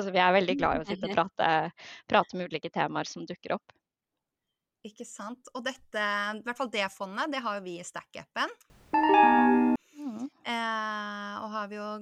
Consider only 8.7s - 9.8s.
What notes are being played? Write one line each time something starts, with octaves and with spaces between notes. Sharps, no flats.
D#4 A5
A#5
G4 G#5
B3 A5
B3
D#4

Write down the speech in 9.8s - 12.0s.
Mm. Eh, og har vi jo